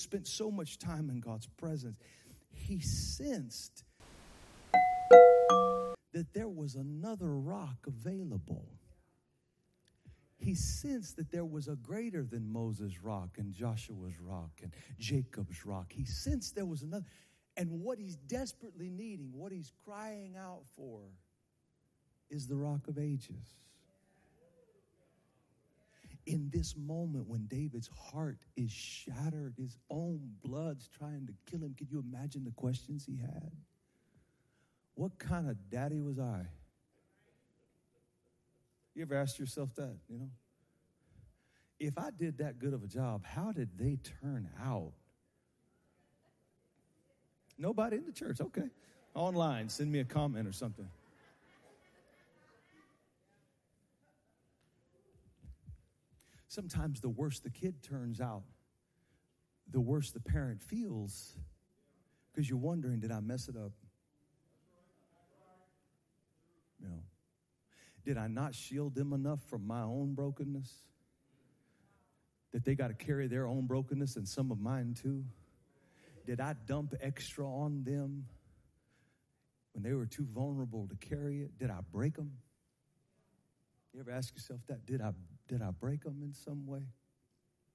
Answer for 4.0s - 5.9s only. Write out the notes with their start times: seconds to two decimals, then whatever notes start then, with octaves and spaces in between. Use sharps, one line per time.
4.74 F#5
5.11 B4 F5
5.50 D6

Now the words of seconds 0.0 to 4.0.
spent so much time in God's presence. He sensed